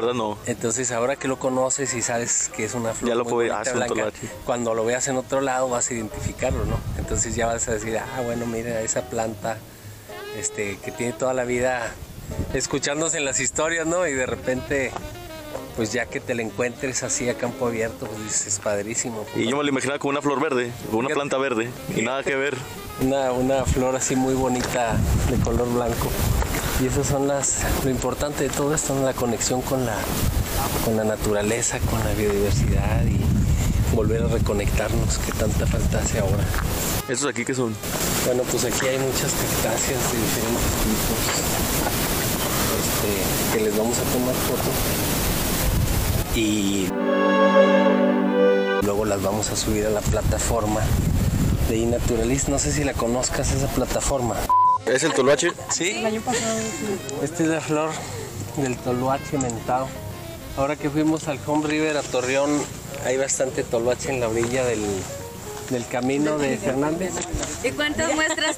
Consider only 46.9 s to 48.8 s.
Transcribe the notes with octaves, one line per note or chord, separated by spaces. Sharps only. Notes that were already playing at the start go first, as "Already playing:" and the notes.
Already playing: G3 B3 D4
A4 C#5
G4 B4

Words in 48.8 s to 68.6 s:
luego las vamos a subir a la plataforma de iNaturalist. No sé si la conozcas esa plataforma. ¿Es el toloache? Sí. Esta es la flor del toloache mentado. Ahora que fuimos al Home River a Torreón, hay bastante toloache en la orilla del, del camino de Fernández. ¿Y cuántas muestras